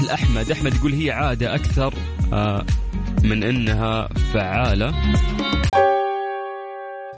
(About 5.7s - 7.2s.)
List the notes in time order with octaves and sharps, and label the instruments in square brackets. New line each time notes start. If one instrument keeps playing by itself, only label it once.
[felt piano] G4 C#5 G5